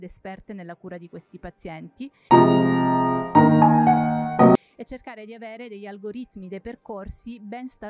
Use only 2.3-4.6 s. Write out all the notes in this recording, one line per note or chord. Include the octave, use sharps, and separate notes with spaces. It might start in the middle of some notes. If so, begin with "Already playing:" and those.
C3 F3 G#3 A#5
D#3 A#3 A#5
G#5
F#5
C3 F#3 A#3 D#5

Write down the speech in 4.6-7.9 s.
e cercare di avere degli algoritmi, dei percorsi ben